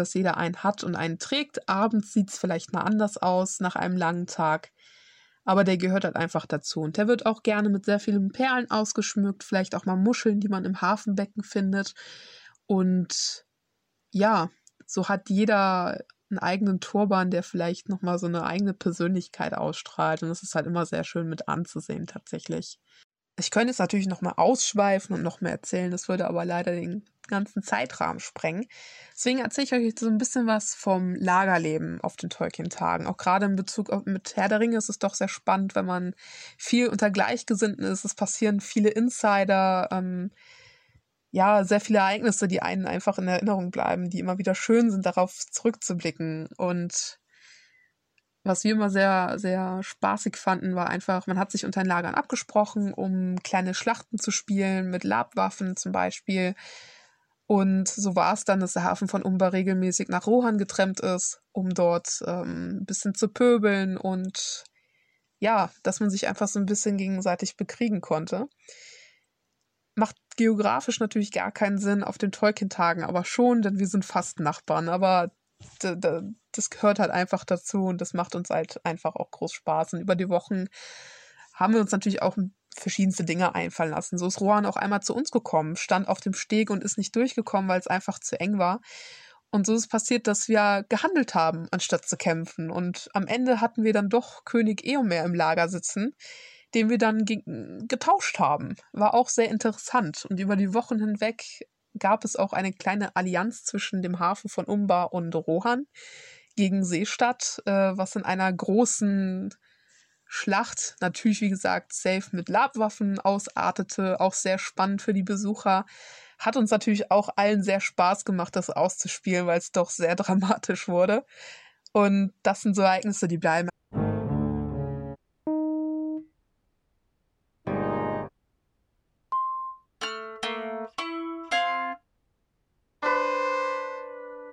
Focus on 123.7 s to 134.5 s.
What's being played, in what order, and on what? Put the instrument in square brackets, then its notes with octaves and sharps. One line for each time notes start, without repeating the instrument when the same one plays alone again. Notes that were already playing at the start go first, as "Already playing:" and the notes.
[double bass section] G#1 G#2 D#3 A3
D2 D3
C#3
[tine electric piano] D#4
[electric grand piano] G1 [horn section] A#2 D#4 [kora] G3 [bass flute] G#3
[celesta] C6
[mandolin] A3 F6
A3 A#3
E4 C#6
C4 F4 F5 G#5
[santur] D4 B4 [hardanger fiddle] C5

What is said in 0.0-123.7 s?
dass jeder einen hat und einen trägt. Abends sieht es vielleicht mal anders aus nach einem langen Tag. Aber der gehört halt einfach dazu. Und der wird auch gerne mit sehr vielen Perlen ausgeschmückt, vielleicht auch mal Muscheln, die man im Hafenbecken findet. Und ja, so hat jeder einen eigenen Turban, der vielleicht nochmal so eine eigene Persönlichkeit ausstrahlt. Und das ist halt immer sehr schön mit anzusehen, tatsächlich. Ich könnte jetzt natürlich nochmal ausschweifen und noch mehr erzählen, das würde aber leider den ganzen Zeitrahmen sprengen. Deswegen erzähle ich euch so ein bisschen was vom Lagerleben auf den Tolkien-Tagen. Auch gerade in Bezug auf mit Herr der Ringe ist es doch sehr spannend, wenn man viel unter Gleichgesinnten ist. Es passieren viele Insider. Ähm, ja, sehr viele Ereignisse, die einen einfach in Erinnerung bleiben, die immer wieder schön sind, darauf zurückzublicken. Und Was wir immer sehr, sehr spaßig fanden, war einfach, man hat sich unter den Lagern abgesprochen, um kleine Schlachten zu spielen, mit Labwaffen zum Beispiel. Und so war es dann, dass der Hafen von Umba regelmäßig nach Rohan getrennt ist, um dort ähm, ein bisschen zu pöbeln und ja, dass man sich einfach so ein bisschen gegenseitig bekriegen konnte. Macht geografisch natürlich gar keinen Sinn auf den Tolkien-Tagen, aber schon, denn wir sind fast Nachbarn. Aber das gehört halt einfach dazu und das macht uns halt einfach auch groß Spaß. Und über die Wochen haben wir uns natürlich auch verschiedenste Dinge einfallen lassen. So ist Rohan auch einmal zu uns gekommen, stand auf dem Steg und ist nicht durchgekommen, weil es einfach zu eng war. Und so ist es passiert, dass wir gehandelt haben, anstatt zu kämpfen. Und am Ende hatten wir dann doch König Eomer im Lager sitzen, den wir dann getauscht haben. War auch sehr interessant. Und über die Wochen hinweg gab es auch eine kleine Allianz zwischen dem Hafen von Umba und Rohan gegen Seestadt, äh, was in einer großen Schlacht, natürlich wie gesagt, safe mit Labwaffen ausartete, auch sehr spannend für die Besucher. Hat uns natürlich auch allen sehr Spaß gemacht, das auszuspielen, weil es doch sehr dramatisch wurde. Und das sind so Ereignisse, die bleiben